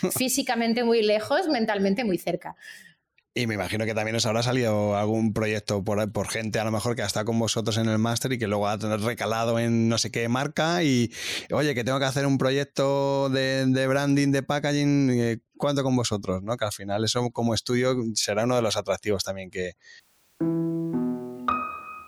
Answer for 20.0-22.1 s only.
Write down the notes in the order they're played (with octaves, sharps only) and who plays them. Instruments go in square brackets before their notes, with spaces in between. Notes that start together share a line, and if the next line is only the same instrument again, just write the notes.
[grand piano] E3
B2
D#6